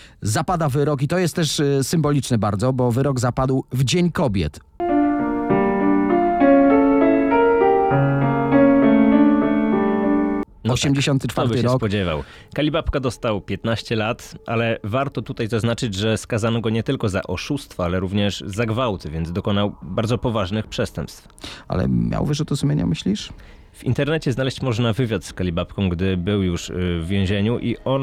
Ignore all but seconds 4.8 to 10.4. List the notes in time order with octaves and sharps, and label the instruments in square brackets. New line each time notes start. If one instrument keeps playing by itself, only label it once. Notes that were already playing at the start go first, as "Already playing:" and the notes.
Already playing: [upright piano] F4
D4
A#3
G3
D4
F4
C#4
A4
E4
A#4
G4
C#3
A#3
C#4
A3
D4
A3
G3
D4